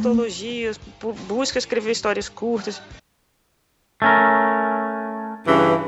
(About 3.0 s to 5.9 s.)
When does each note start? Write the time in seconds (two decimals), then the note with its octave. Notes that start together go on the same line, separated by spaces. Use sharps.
4.02 A3 C#4 A#4
5.47 G2 C#3 E3